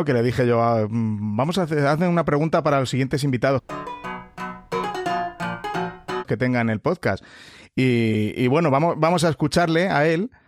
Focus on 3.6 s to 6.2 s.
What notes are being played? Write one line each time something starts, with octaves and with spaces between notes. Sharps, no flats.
D3 F#3 D#5
B4
B2 F#3
B2 F#3
B2 F#3 A#4
G#4
F#4
B2 F#3 F4
A#2 F3
G#4
A#2 F3 F#4
B2 F#3 F#4